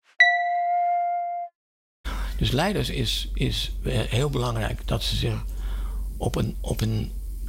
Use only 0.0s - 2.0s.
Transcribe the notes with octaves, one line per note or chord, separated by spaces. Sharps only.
F5 B6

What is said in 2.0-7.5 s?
Dus leiders is, is heel belangrijk dat ze zich op een, op een